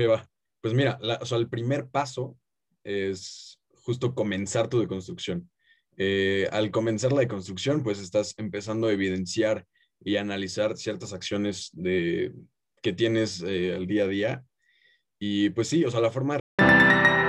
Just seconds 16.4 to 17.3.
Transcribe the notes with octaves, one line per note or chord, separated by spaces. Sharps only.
E2 C3 E3 G3 A6
A6
A6
A#6
A#6